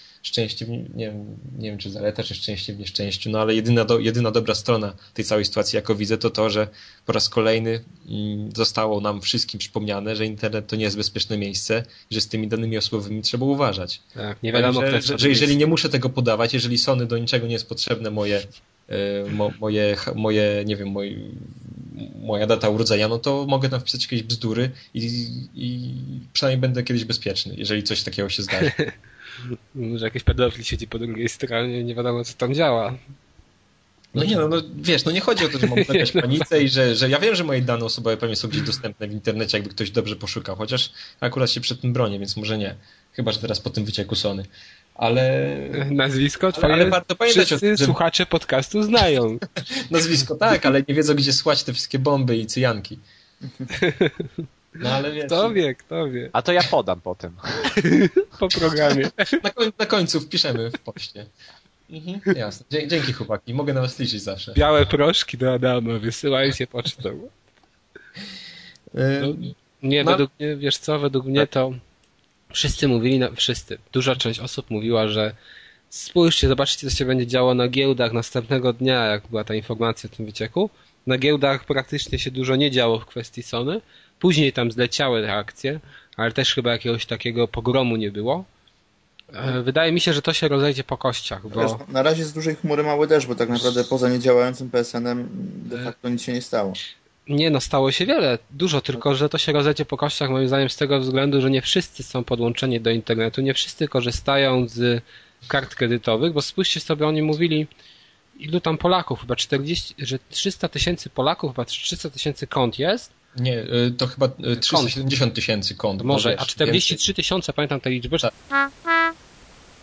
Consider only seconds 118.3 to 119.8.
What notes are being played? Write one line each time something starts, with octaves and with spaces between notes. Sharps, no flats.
C#4
E4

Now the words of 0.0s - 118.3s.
szczęście, nie wiem, nie wiem czy zaleta, czy szczęście w nieszczęściu, no ale jedyna, do, jedyna dobra strona tej całej sytuacji, jako widzę, to to, że po raz kolejny mm, zostało nam wszystkim przypomniane, że internet to nie jest bezpieczne miejsce że z tymi danymi osobowymi trzeba uważać. Tak, nie wiadomo, że, że, że jeżeli nie muszę tego podawać, jeżeli Sony do niczego nie jest potrzebne moje, e, mo, moje, moje nie wiem, moja data urodzenia, no to mogę tam wpisać jakieś bzdury i, i przynajmniej będę kiedyś bezpieczny, jeżeli coś takiego się zdarzy. że jakiś pedofil siedzi po drugiej stronie nie wiadomo co tam działa. No nie, no, no wiesz, no nie chodzi o to, że mam jakaś panicę i że, że ja wiem, że moje dane osobowe pewnie są gdzieś dostępne w internecie, jakby ktoś dobrze poszukał, chociaż akurat się przed tym bronię, więc może nie. Chyba, że teraz po tym wycieku Sony. Ale... Nazwisko twoje ale, ale warto pamiętać wszyscy że... słuchacze podcastu znają. Nazwisko tak, ale nie wiedzą, gdzie słać te wszystkie bomby i cyjanki. No ale wiesz. Kto wie, kto wie. A to ja podam potem. po programie. Na, koń, na końcu wpiszemy w poście. Mhm, jasne. Dzięki chłopaki, mogę na was liczyć zawsze. Białe proszki do Adama, wysyłajcie pocztą. No, nie, według mnie, wiesz co, według mnie to wszyscy mówili, na, wszyscy, duża część osób mówiła, że spójrzcie, zobaczcie, co się będzie działo na giełdach następnego dnia, jak była ta informacja o tym wycieku. Na giełdach praktycznie się dużo nie działo w kwestii Sony, Później tam zleciały reakcje, ale też chyba jakiegoś takiego pogromu nie było. E, wydaje mi się, że to się rozejdzie po kościach. Bo... na razie z dużej chmury mały deszcz, bo tak naprawdę poza niedziałającym PSN-em de facto nic się nie stało. Nie no, stało się wiele, dużo, tylko że to się rozejdzie po kościach moim zdaniem z tego względu, że nie wszyscy są podłączeni do internetu, nie wszyscy korzystają z kart kredytowych, bo spójrzcie sobie, oni mówili, ilu tam Polaków, chyba 40, że 300 tysięcy Polaków, chyba 300 tysięcy kont jest. Nie, y, to chyba y, 370 tysięcy kont. Może, a 43 tysiące, pamiętam tę liczbę, Tak.